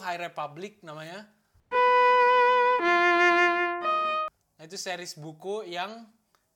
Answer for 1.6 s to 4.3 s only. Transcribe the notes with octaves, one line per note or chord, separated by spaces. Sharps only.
B4
F4
D#5